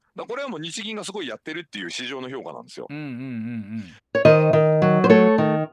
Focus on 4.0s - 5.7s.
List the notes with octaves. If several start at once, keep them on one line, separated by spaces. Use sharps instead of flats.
C#5
D#3 C5 D#5
D#3
F#3
C5
A3 A4 C#5
D#3